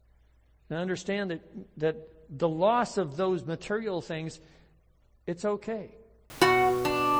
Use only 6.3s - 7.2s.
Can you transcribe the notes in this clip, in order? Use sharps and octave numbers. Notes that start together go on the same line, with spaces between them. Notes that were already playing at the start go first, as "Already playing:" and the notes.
B2 F#4 F#5
D4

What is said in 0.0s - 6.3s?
And understand that, that the loss of those material things, it's okay.